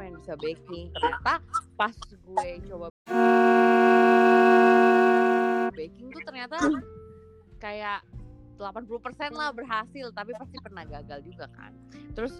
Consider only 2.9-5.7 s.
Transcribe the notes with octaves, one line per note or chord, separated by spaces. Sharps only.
A#3 F#4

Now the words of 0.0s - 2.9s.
pengen bisa baking. Ternyata pas gue coba